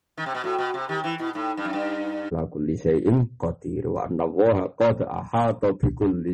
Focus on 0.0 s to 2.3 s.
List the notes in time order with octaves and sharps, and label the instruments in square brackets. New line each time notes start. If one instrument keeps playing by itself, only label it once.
[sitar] D#3
C3
B2
[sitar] A2 [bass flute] F#4
[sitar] B2
C3
[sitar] D#3 [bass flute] G4
[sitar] E3 [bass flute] E4
[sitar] B2 [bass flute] E4
[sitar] A2 [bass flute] D#4
[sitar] G2
F#2
G2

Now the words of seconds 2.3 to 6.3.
ala kulli syai'in qadir wa anna waha qad ahata bi kulli